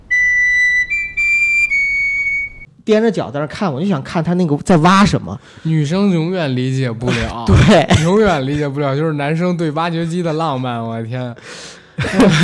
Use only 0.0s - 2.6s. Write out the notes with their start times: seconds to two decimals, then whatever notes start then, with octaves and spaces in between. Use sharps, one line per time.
0.11 B6
0.90 D7
1.17 D7
1.70 C#7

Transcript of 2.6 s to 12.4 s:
踮着脚在那看，我就想看他那个在挖什么。女生永远理解不了， 对，永远理解不了，就是男生对挖掘机的浪漫，我的天！